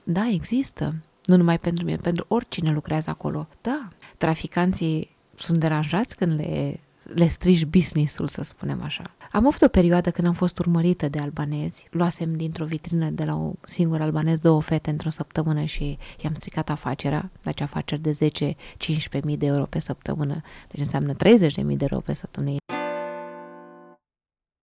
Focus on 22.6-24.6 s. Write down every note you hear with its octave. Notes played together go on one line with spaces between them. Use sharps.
F3 B3 D4